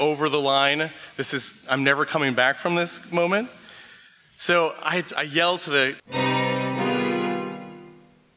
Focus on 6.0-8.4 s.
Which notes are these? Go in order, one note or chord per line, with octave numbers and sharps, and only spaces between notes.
C3 G3 C4 D#4 B4
D#3 G3 B3 F4 G#4